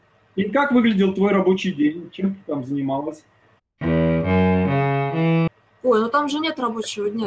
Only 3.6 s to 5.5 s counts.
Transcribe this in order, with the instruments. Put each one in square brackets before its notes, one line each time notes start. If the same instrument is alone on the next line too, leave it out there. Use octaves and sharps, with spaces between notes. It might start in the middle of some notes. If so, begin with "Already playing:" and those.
[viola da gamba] E2
F#2
C#3
E3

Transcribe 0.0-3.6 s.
И как выглядел твой рабочий день? Чем ты там занималась?